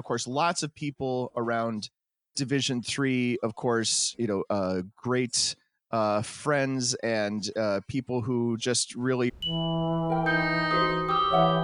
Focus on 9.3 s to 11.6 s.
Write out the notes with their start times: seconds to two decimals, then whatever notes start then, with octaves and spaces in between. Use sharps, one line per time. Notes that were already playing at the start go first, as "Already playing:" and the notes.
9.42 E3 F#7
10.10 A#4 G5
10.26 D#4 G6
10.71 F#4 B4 C5 D#6
11.09 G4 D#6 E6
11.30 E3 C#5 E5 F#5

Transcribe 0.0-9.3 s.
course, lots of people around Division Three, of course, you know, uh, great uh, friends and uh, people who just really